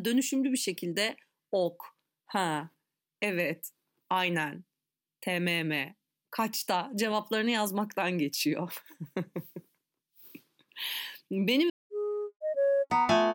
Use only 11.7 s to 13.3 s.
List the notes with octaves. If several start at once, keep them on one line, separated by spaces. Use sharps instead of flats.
G#4
D#5
C#5
B3 A#5
A3 F4 G#5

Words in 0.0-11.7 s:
dönüşümlü bir şekilde ok, ha, evet, aynen, tmm, kaçta cevaplarını yazmaktan geçiyor. Benim